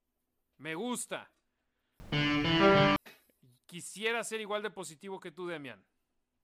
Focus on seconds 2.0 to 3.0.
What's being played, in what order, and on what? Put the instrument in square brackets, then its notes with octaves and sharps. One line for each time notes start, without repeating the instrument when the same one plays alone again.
[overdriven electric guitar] D3
E3
[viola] G3
[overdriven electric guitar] D3